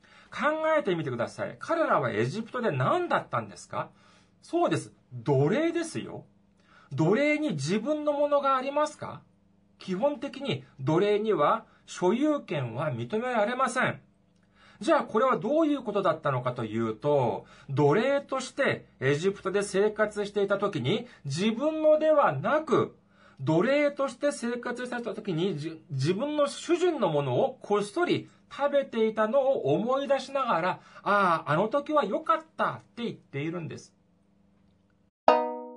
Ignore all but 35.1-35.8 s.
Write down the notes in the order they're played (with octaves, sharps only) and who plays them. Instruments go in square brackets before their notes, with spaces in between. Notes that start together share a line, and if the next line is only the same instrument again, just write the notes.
[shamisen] B3 D#4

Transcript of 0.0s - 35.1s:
考えてみてください。彼らはエジプトで何だったんですか？そうです。奴隷ですよ。奴隷に自分のものがありますか？基本的に奴隷には所有権は認められません。じゃあこれはどういうことだったのかというと、奴隷としてエジプトで生活していた時に自分のではなく、奴隷として生活した時に自分の主人のものをこっそり食べていたのを思い出しながら、ああ、あの時は良かったって言っているんです。